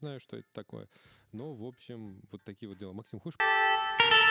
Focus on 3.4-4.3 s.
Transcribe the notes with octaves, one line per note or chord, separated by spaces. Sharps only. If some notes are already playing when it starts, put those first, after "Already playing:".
Already playing: G4 A4
A#4
A4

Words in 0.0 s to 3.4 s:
знаю, что это такое. Но, в общем, вот такие вот дела. Максим, хочешь